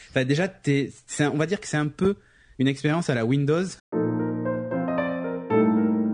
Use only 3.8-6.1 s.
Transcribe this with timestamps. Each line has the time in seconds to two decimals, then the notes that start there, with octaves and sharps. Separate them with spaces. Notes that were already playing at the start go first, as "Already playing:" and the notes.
3.92 A#2 F3 A#3 D#4 A4
4.19 A#4
4.45 C5
4.71 F3 C4 F4 C5
4.88 D#5
4.98 D5
5.24 A#4
5.50 A2 G3 A#3 D#4 A4
5.77 A#4